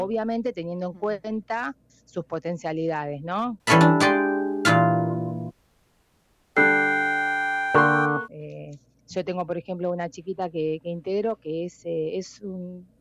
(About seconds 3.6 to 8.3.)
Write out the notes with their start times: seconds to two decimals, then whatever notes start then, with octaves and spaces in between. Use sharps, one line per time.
3.67 E3 G3 C#4 A4 E5 B5
3.81 D4
4.00 G#3 G4 D5 C6
4.65 A#2 E3 F4 F5
6.57 D3 G3 A4 G5 F#6 C7
7.74 D3 A#3 A4 C6 C#6 F#6